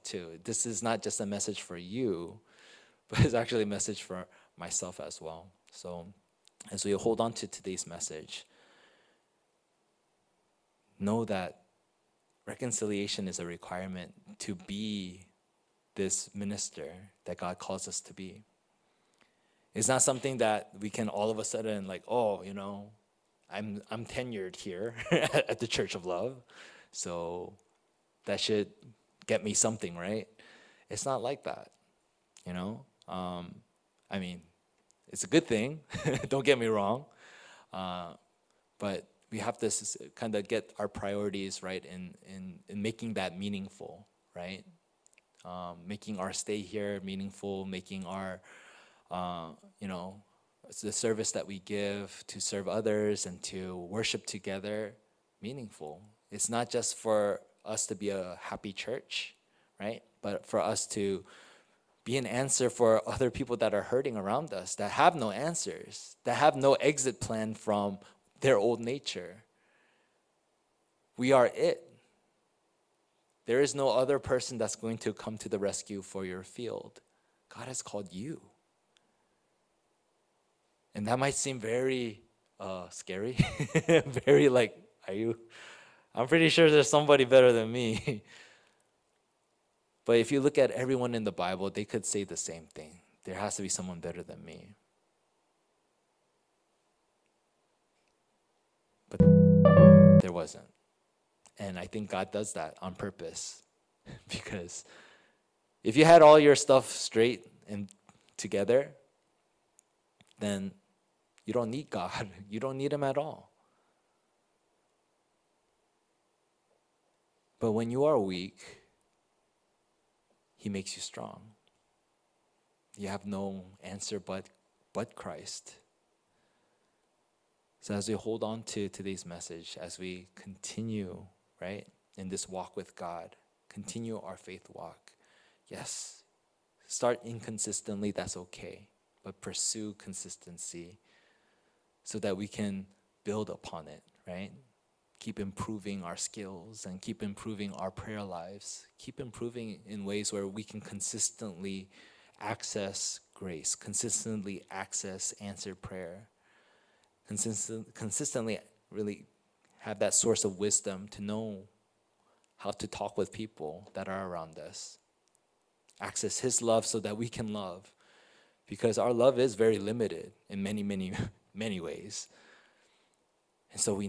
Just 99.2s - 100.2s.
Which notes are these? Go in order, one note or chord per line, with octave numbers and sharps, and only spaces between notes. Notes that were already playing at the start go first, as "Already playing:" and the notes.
Already playing: G2 E3 G3 B4
D5
G2 E3 G3 C#5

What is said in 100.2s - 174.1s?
there wasn't. And I think God does that on purpose because if you had all your stuff straight and together, then you don't need God. You don't need Him at all. But when you are weak, He makes you strong. You have no answer but, but Christ. So as we hold on to today's message, as we continue, right, in this walk with God, continue our faith walk, yes, start inconsistently, that's okay, but pursue consistency so that we can build upon it, right? Keep improving our skills and keep improving our prayer lives. Keep improving in ways where we can consistently access grace, consistently access answered prayer, consistent, consistently really have that source of wisdom to know how to talk with people that are around us. Access His love so that we can love. Because our love is very limited in many, many many ways. And so we